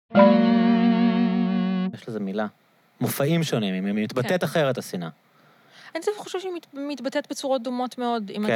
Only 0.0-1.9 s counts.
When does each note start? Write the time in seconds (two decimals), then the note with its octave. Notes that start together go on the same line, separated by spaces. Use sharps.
0.15 F#3 G#3 A#3 D5 B5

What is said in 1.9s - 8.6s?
יש לזה מילה. מופעים שונים, היא מתבטאת כן. אחרת, השנאה. אני דווקא חושבת שהיא מת- מתבטאת בצורות דומות מאוד, אם כן.